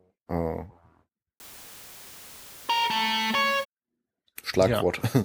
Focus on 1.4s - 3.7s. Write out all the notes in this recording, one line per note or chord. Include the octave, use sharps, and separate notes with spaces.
A4 A#5
A3
C#5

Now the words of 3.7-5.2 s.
Schlagwort, ja.